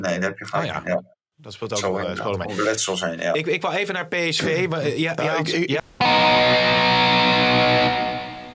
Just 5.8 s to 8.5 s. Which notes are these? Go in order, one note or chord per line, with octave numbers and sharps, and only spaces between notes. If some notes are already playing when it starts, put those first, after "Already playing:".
B3 D#4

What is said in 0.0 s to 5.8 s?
nee, daar heb je gelijk. Oh ja. ja. Dat speelt ook Zo wel, mee. Een beletsel zijn, ja. Ik, ik wil even naar PSV. maar, eh, Ja, Ja, ja, ik, ik, ja?